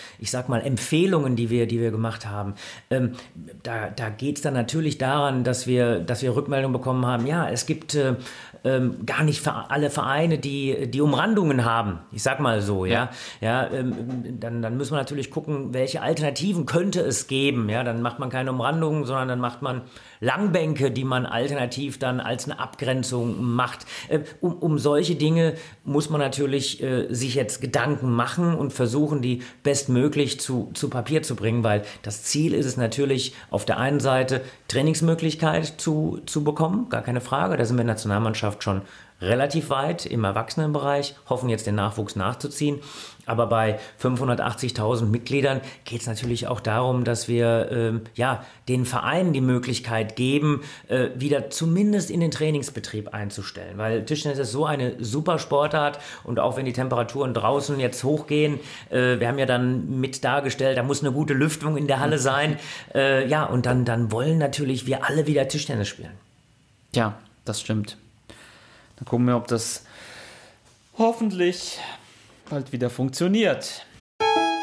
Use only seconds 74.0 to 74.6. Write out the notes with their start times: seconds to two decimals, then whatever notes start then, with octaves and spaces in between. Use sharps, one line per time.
74.20 A4 G#5
74.36 E4